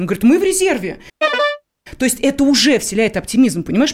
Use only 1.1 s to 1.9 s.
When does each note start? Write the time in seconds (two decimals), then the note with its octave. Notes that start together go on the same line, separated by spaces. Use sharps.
1.22 D#5
1.27 D5
1.33 B4
1.38 D5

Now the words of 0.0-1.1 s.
Он говорит, мы в резерве.